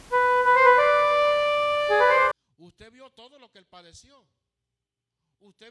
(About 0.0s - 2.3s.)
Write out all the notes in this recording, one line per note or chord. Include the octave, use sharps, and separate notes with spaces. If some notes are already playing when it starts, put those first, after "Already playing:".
B4
B4
C5
B4
D5
G#4
B4
C5